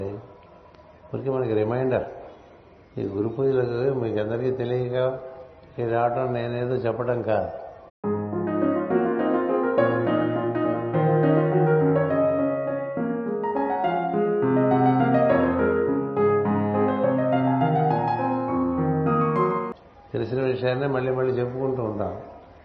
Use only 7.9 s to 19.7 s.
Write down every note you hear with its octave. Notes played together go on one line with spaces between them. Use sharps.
G#2 G#4
F3 F4
D#4
C#4 D#4
F4
A#3 F#4
F4
C4 D#4
F4
C4 G#4
A#4
A#2 C#5
F4
A#2 D#4
D#4
A#2 F4
D#4
A#2
F4
D#3 C5
F4
C#4 D#4
F4
D#3 F#4
A#4
F#2
C#5
C#3 D#5
C#4
C#4
A#3
G#3
A#5
C#4 G#5
F#5
F3 F5
G#3
C3
D#5
C3 F#5
F#5
A#3 F5
D#5
F2 C#5
C5
G#3 A#4
C#3
G#2 G#4
G#2
C4 G#4
C5
C3 C#5
D#5
C3 F5
G#5
D#3 F5
F#5
A#2 G#5
A#5
G#5
C4
F2 C#6
D#3
A#3 D#6
C#6
F#3 C6
C6